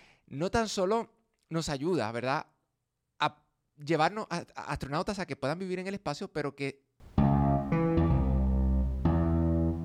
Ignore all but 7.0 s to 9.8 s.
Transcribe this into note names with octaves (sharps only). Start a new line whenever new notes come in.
C#2
E3
E2
C2
E2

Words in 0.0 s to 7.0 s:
no tan solo nos ayuda, ¿verdad? A llevarnos a, astronautas a que puedan vivir en el espacio, pero que